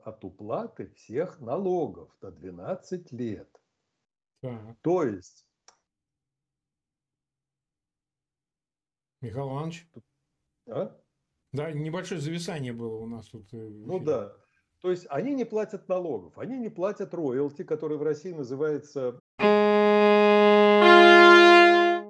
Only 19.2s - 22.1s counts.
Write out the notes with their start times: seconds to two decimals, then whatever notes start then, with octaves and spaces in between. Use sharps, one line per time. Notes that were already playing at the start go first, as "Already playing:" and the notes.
19.40 G#3
20.82 F4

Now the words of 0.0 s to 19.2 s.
от уплаты всех налогов до 12 лет. Так. То есть... Михаил Иванович? А? Да, небольшое зависание было у нас тут. Э, ну да. То есть они не платят налогов, они не платят роялти, который в России называется